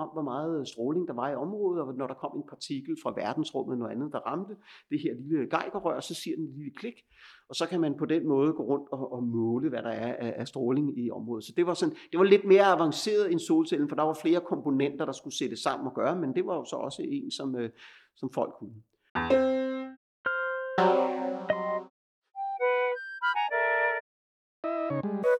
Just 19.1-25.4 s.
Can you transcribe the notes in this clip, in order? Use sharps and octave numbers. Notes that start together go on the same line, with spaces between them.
E2
C4
C5 F6
F#3 G3 C4
D#5 C6
G5
B4 F#5
G6
B5 F6 G6
F#5 G#5 A#5
A4 A#4 D5 E5
E4 D#5 E5
C#3 D#4 C#5
G3 G#3
B4 C#5 D#5